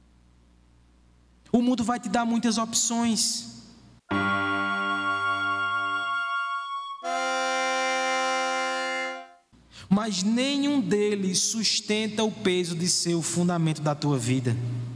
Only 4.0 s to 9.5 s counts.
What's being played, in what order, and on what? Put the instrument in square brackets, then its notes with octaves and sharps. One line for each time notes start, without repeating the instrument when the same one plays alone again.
[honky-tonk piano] G2 [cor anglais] F5 [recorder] C#6
[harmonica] C4 F4